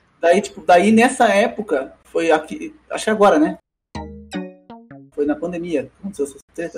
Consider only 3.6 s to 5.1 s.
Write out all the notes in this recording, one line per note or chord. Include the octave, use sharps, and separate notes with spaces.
D#2 G#3 A#4 B6
F#3 D4 C#5 F#5 A#6 D#7
A#3
C#3